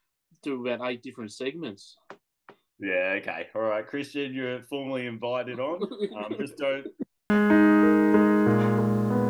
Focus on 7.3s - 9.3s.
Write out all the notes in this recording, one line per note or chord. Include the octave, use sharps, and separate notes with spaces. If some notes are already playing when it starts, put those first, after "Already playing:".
Already playing: G#3
D#4
A#4
G#3
A#2
G#3
B3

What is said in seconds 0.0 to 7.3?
do about eight different segments. Yeah. Okay. All right, Christian, you're formally invited on. Um, just don't.